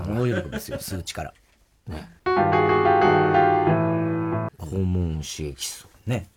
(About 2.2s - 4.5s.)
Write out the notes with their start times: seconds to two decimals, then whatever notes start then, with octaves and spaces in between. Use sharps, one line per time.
2.26 F#4
2.36 G2 D#3 F4 G4
2.52 F#4 G#4
2.69 F#4 G#4
2.85 F4 G4
3.01 G2 D#3 F#4 G#4
3.34 F4 G4
3.67 A2 E3
4.32 A2